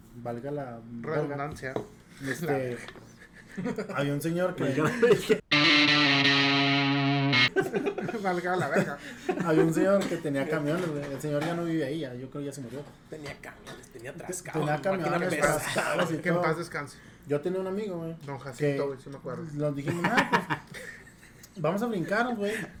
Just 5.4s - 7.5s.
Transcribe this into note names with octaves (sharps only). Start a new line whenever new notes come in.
D3
E3
D3
D3
C#3
C#3
B2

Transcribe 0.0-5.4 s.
valga la Redundancia. este, había un señor que